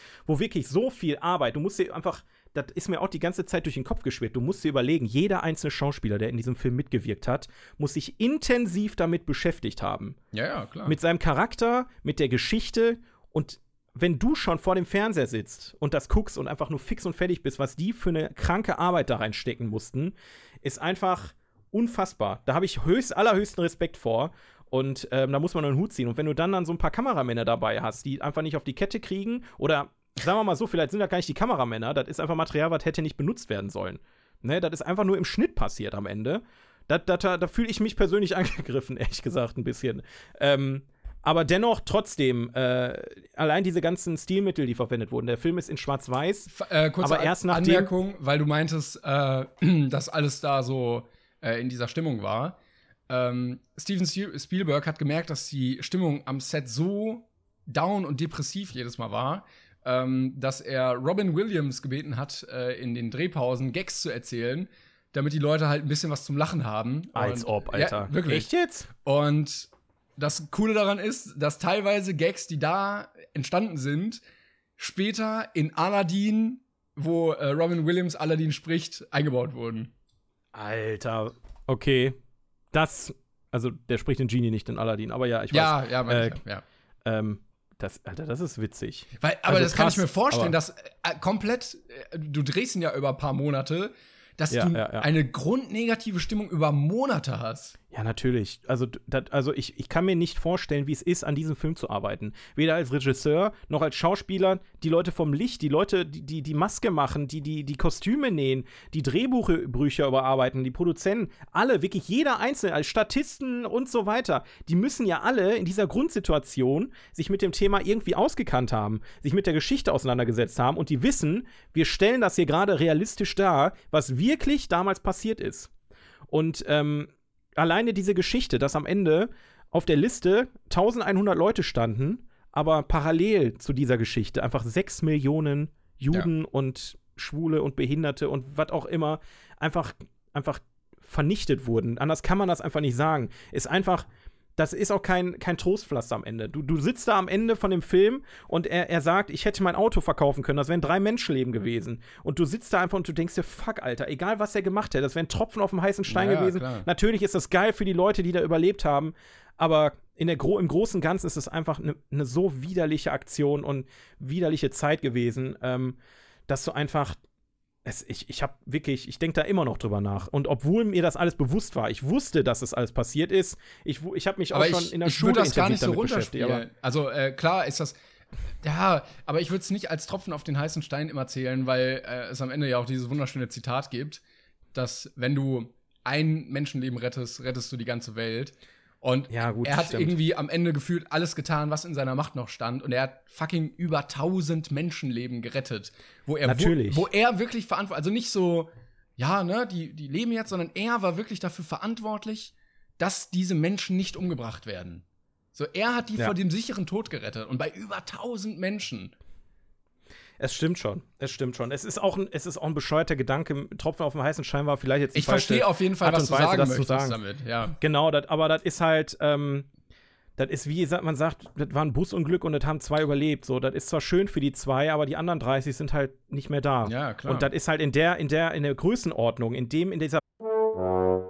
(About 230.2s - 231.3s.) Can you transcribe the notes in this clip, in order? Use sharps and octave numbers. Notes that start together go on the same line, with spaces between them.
A3
F#2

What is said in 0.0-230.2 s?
wo wirklich so viel Arbeit, du musst dir einfach, das ist mir auch die ganze Zeit durch den Kopf geschwirrt, du musst dir überlegen, jeder einzelne Schauspieler, der in diesem Film mitgewirkt hat, muss sich intensiv damit beschäftigt haben Ja, ja, klar. mit seinem Charakter, mit der Geschichte und wenn du schon vor dem Fernseher sitzt und das guckst und einfach nur fix und fertig bist, was die für eine kranke Arbeit da reinstecken mussten, ist einfach unfassbar. Da habe ich höchst, allerhöchsten Respekt vor. Und ähm, da muss man nur einen Hut ziehen. Und wenn du dann dann so ein paar Kameramänner dabei hast, die einfach nicht auf die Kette kriegen, oder sagen wir mal so, vielleicht sind das gar nicht die Kameramänner, das ist einfach Material, was hätte nicht benutzt werden sollen. Ne, das ist einfach nur im Schnitt passiert am Ende. Da, da, da, da fühle ich mich persönlich angegriffen, ehrlich gesagt, ein bisschen. Ähm, aber dennoch, trotzdem, äh, allein diese ganzen Stilmittel, die verwendet wurden. Der Film ist in Schwarz-Weiß. Äh, kurze Aber erst nachdem- Anmerkung, weil du meintest, äh, dass alles da so äh, in dieser Stimmung war. Ähm, Steven Spiel- Spielberg hat gemerkt, dass die Stimmung am Set so down und depressiv jedes Mal war, ähm, dass er Robin Williams gebeten hat, äh, in den Drehpausen Gags zu erzählen, damit die Leute halt ein bisschen was zum Lachen haben. Als Und- ob, Alter. Ja, wirklich. Echt jetzt? Und das Coole daran ist, dass teilweise Gags, die da entstanden sind, später in Aladdin, wo äh, Robin Williams Aladdin spricht, eingebaut wurden. Alter, okay. Das, also der spricht den Genie nicht in Aladdin, aber ja, ich Ja, weiß. ja, äh, ich, ja. Ähm, das, Alter, das ist witzig. Weil, aber also das kann ich krass, mir vorstellen, dass äh, komplett, äh, du drehst ihn ja über ein paar Monate, dass Ja, du ja, ja. eine grundnegative Stimmung über Monate hast. Ja, natürlich. Also, dat, also ich, ich kann mir nicht vorstellen, wie es ist, an diesem Film zu arbeiten. Weder als Regisseur noch als Schauspieler. Die Leute vom Licht, die Leute, die die, die Maske machen, die, die die Kostüme nähen, die Drehbuchbücher überarbeiten, die Produzenten, alle, wirklich jeder Einzelne, als Statisten und so weiter, die müssen ja alle in dieser Grundsituation sich mit dem Thema irgendwie ausgekannt haben, sich mit der Geschichte auseinandergesetzt haben und die wissen, wir stellen das hier gerade realistisch dar, was wirklich damals passiert ist. Und ähm, alleine diese Geschichte, dass am Ende auf der Liste 1100 Leute standen, aber parallel zu dieser Geschichte einfach 6 Millionen Juden und Schwule und Behinderte und was auch immer einfach, einfach vernichtet wurden. Anders kann man das einfach nicht sagen. Ist einfach, das ist auch kein, kein Trostpflaster am Ende. Du, du sitzt da am Ende von dem Film und er, er sagt, ich hätte mein Auto verkaufen können, das wären drei Menschenleben gewesen. Und du sitzt da einfach und du denkst dir, fuck, Alter, egal was er gemacht hätte, das wären Tropfen auf dem heißen Stein Ja, gewesen. klar. Natürlich ist das geil für die Leute, die da überlebt haben, aber in der Gro im Großen und Ganzen ist es einfach eine ne so widerliche Aktion und widerliche Zeit gewesen, ähm, dass du einfach es, ich, ich habe wirklich, ich denke da immer noch drüber nach. Und obwohl mir das alles bewusst war, ich wusste, dass es alles passiert ist. Ich, ich habe mich auch Aber schon ich, in der ich Schule würde das gar nicht so runterspielen. Also äh, klar ist das. Ja, aber ich würde es nicht als Tropfen auf den heißen Stein immer zählen, weil äh, es am Ende ja auch dieses wunderschöne Zitat gibt, dass wenn du ein Menschenleben rettest, rettest du die ganze Welt. Und Ja, gut, er hat stimmt. irgendwie am Ende gefühlt alles getan, was in seiner Macht noch stand. Und er hat fucking über 1000 Menschenleben gerettet. Wo er, Natürlich. Wo, wo er wirklich verantwortlich, also nicht so, ja, ne, die, die leben jetzt, sondern er war wirklich dafür verantwortlich, dass diese Menschen nicht umgebracht werden. So, er hat die Ja. vor dem sicheren Tod gerettet. Und bei über 1000 Menschen. Es stimmt schon, es stimmt schon. Es ist auch ein, es ist auch ein bescheuerter Gedanke. Tropfen auf dem heißen Stein war vielleicht jetzt Ich verstehe auf jeden Fall, Art was du Weise, sagen möchtest sagen. damit. Ja. Genau, dat, aber das ist halt, ähm, das ist wie man sagt, das war ein Busunglück und das haben zwei überlebt. So, das ist zwar schön für die zwei, aber die anderen 30 sind halt nicht mehr da. Ja, klar. Und das ist halt in der, in der, in der Größenordnung, in dem, in dieser